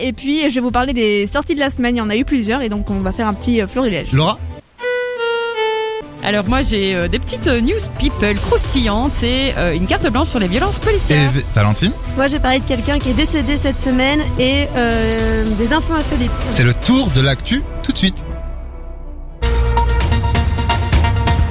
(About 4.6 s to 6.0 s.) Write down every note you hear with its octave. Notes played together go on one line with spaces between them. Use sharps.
B4
A#4
A4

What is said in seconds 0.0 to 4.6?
Et puis je vais vous parler des sorties de la semaine. Il y en a eu plusieurs et donc on va faire un petit euh, florilège. Laura?